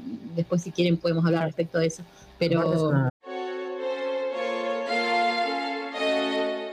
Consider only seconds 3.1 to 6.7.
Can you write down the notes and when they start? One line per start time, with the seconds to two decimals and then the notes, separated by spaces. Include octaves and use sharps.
3.24 C4 F#4 A4 C#5
3.78 C#4 A4 C5
4.32 A#3 F4 A4 C#5
4.87 A#3 F4 A4 F5
5.41 C#4 A4
5.96 A3 C#4 F#4 A4 D#5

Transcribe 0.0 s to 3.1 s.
Después si quieren podemos hablar respecto de eso. Pero es